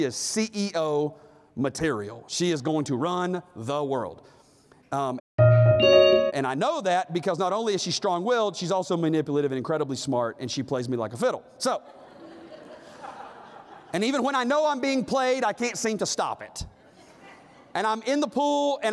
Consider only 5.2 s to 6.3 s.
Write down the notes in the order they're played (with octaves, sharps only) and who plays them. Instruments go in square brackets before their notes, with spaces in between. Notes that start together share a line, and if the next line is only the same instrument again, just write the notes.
[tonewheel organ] A#2 [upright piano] D#5
[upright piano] D#5
[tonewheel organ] A#3 F#4 [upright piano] C#5
[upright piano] D#5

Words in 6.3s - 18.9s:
and I know that because not only is she strong willed, she's also manipulative and incredibly smart, and she plays me like a fiddle. So, and even when I know I'm being played, I can't seem to stop it. And I'm in the pool and